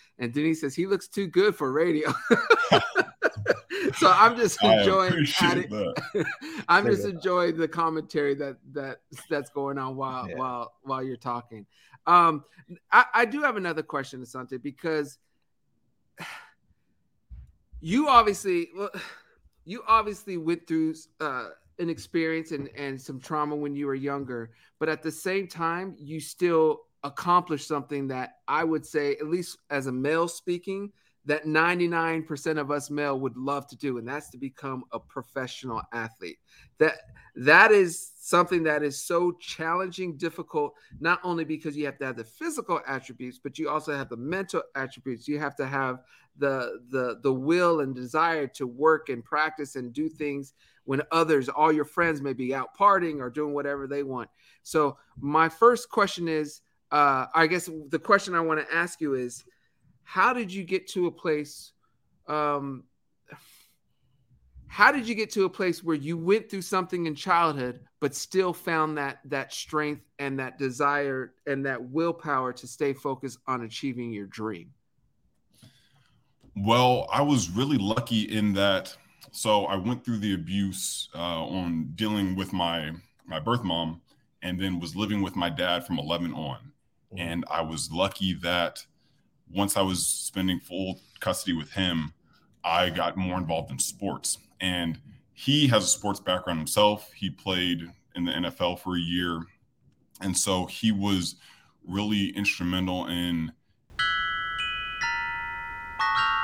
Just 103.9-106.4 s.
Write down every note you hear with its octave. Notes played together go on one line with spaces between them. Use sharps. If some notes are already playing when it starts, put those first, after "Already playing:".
E6 F#6 G#6 B6 F#7 G7
D#7 F#7
A#5 F6 A6 B6
A5 C#6 D#6 F#6 A#6 B6
C#6 E6 F6 G6 A#6 F7